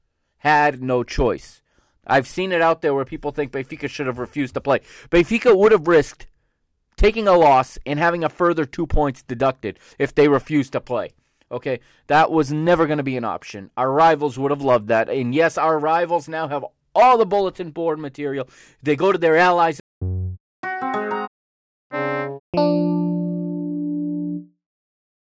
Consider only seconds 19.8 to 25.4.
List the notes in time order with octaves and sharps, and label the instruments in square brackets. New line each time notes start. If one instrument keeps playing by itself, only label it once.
[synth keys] F#2
[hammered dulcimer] F#4
C4
G#3
A#5
[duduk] C#3 [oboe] C4 [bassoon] D4
[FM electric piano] F3 D4